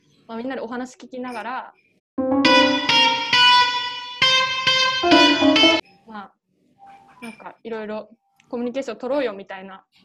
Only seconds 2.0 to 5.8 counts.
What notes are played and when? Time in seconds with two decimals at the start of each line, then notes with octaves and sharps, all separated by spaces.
2.18 C4
2.31 C#4
2.45 C4 D4 B4
2.90 A#4
3.33 B4
4.22 C5
4.67 C5
5.03 F4
5.11 D4 E4 B4
5.41 C#4 D#4
5.56 A4
5.62 E4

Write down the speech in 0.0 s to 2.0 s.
まあ、みんなでお話聞きながら、